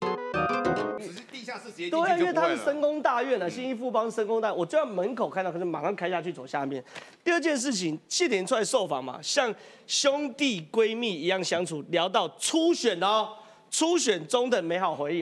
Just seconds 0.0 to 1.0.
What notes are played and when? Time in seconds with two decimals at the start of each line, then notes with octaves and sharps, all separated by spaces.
0.02 F#3 B3 G#4 A4 C6
0.18 B4
0.34 D#2 F#3 D5 F5 A5 D#6 G6
0.49 G#3 B3 C5 D6
0.65 D#2 B2 E3 F#3 B3 C#4 F#4 C5
0.76 G#3 A3 D4 D#4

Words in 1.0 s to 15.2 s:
只是地下室直接进对啊，因为去就不会了。他是深宫大院了，新一富邦深宫大院，我就在门口看到，可是马上开下去走下面。第二件事情，谢霆出来受访嘛，像兄弟闺蜜一样相处，聊到初选的哦，初选中的美好回忆。